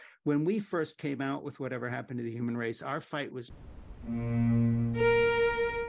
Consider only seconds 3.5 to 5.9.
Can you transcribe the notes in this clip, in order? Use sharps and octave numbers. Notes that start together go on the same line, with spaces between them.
A#2
A#4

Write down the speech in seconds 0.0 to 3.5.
When we first came out with whatever happened to the human race, our fight was